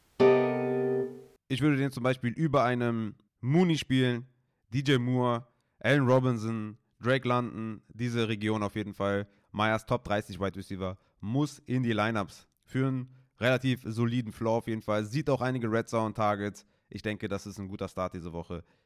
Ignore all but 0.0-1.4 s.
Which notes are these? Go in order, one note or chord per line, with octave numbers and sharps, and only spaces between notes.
C3 B3 G4 A4 A#4 D#5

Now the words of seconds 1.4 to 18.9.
Ich würde den zum Beispiel über einem Mooney spielen, DJ Moore, Allen Robinson, Drake London, diese Region auf jeden Fall. Myers Top 30 Wide Receiver muss in die Lineups für einen relativ soliden Floor auf jeden Fall. Sieht auch einige Red Zone Targets. Ich denke, das ist ein guter Start diese Woche